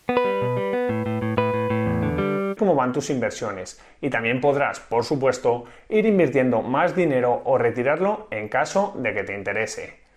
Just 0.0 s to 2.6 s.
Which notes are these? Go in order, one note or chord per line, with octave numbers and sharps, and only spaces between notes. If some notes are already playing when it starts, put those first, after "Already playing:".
B3
B4
G3
B2
G3
B3
A2
A2
A2
A2 B4
A2
A2
E2
D3
G3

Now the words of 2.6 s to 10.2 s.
cómo van tus inversiones y también podrás, por supuesto, ir invirtiendo más dinero o retirarlo en caso de que te interese.